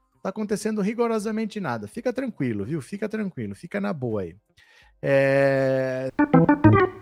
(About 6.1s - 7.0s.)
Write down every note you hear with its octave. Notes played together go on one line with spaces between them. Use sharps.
D4
E3 C4
D4
A2 D#4
G4
F#4